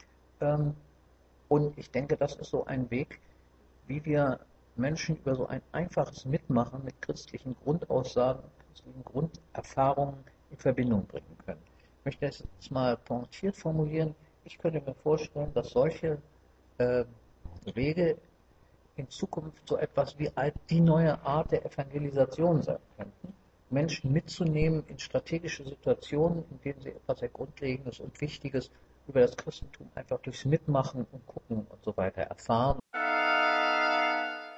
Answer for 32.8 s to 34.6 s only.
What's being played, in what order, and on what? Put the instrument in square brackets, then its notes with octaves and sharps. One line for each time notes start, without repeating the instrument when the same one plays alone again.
[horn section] B3 D#4 A4 E5 F5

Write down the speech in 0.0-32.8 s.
Ähm, und ich denke, das ist so ein Weg, wie wir Menschen über so ein einfaches Mitmachen mit christlichen Grundaussagen, christlichen Grunderfahrungen in Verbindung bringen können. Ich möchte es jetzt mal pointiert formulieren. Ich könnte mir vorstellen, dass solche äh, Wege in Zukunft so etwas wie die neue Art der Evangelisation sein könnten. Menschen mitzunehmen in strategische Situationen, in denen sie etwas sehr Grundlegendes und Wichtiges über das Christentum einfach durchs Mitmachen und Gucken und so weiter erfahren